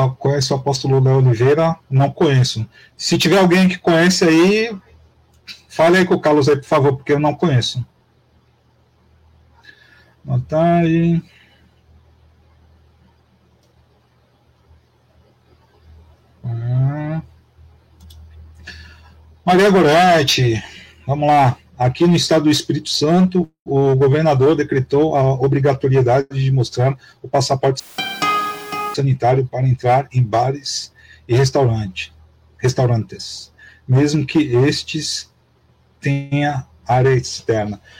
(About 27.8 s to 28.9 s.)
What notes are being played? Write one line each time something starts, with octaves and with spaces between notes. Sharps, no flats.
G5
G#4
G#4